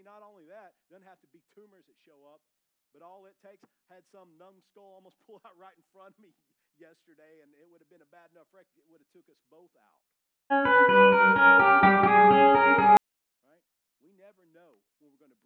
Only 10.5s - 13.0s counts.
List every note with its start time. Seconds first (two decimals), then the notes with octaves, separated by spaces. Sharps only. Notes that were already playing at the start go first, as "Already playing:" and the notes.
Already playing: C#4
10.65 B4
10.88 G3 B4
11.12 A#4
11.36 C#4 A#4
11.60 G4
11.83 G3 G4
12.03 G4
12.07 G#4
12.31 C#4 G#4
12.55 A#4
12.78 G3 G#4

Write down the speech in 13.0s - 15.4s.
right? We never know when we're going to